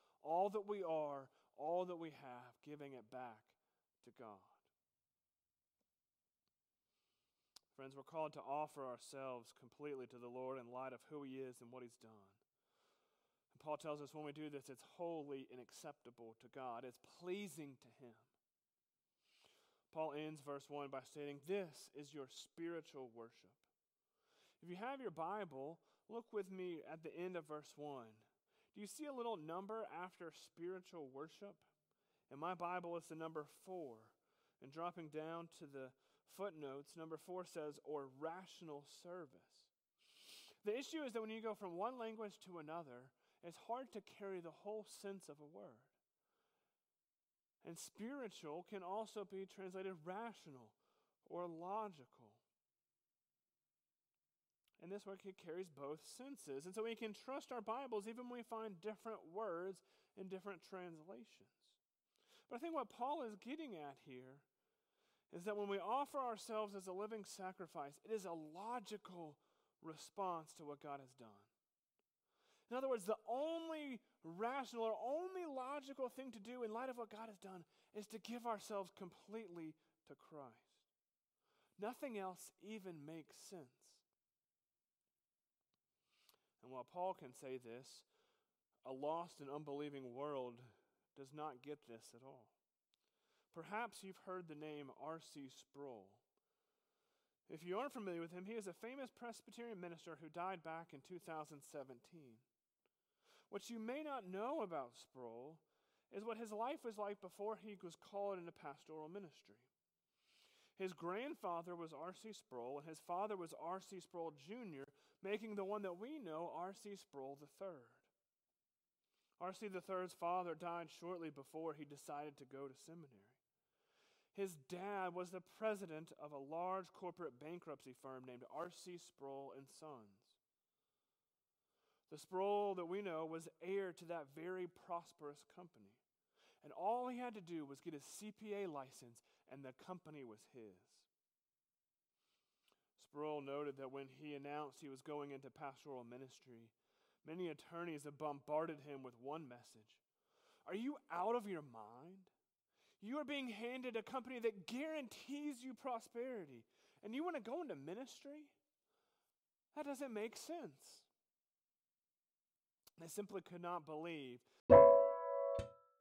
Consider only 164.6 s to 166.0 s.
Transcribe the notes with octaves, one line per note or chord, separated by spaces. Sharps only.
B4 C#5 E5 B5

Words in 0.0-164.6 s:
all that we are, all that we have, giving it back to God. Friends, we're called to offer ourselves completely to the Lord in light of who He is and what He's done. And Paul tells us when we do this, it's holy and acceptable to God, it's pleasing to Him. Paul ends verse 1 by stating, This is your spiritual worship. If you have your Bible, look with me at the end of verse 1. Do you see a little number after spiritual worship? In my Bible, it's the number 4. And dropping down to the footnotes, number four says, or rational service. The issue is that when you go from one language to another, it's hard to carry the whole sense of a word. And spiritual can also be translated rational or logical. And this work it carries both senses. And so we can trust our Bibles even when we find different words in different translations. But I think what Paul is getting at here is that when we offer ourselves as a living sacrifice, it is a logical response to what God has done. In other words, the only rational or only logical thing to do in light of what God has done is to give ourselves completely to Christ. Nothing else even makes sense. And while Paul can say this, a lost and unbelieving world does not get this at all. Perhaps you've heard the name R.C. Sproul. If you aren't familiar with him, he is a famous Presbyterian minister who died back in 2017. What you may not know about Sproul is what his life was like before he was called into pastoral ministry. His grandfather was R.C. Sproul, and his father was R.C. Sproul Jr., making the one that we know R.C. Sproul III. R.C. III's father died shortly before he decided to go to seminary. His dad was the president of a large corporate bankruptcy firm named R.C. Sproul and Sons. The Sproul that we know was heir to that very prosperous company. And all he had to do was get his CPA license, and the company was his. Sproul noted that when he announced he was going into pastoral ministry, many attorneys had bombarded him with one message Are you out of your mind? You are being handed a company that guarantees you prosperity. And you want to go into ministry? That doesn't make sense. They simply could not believe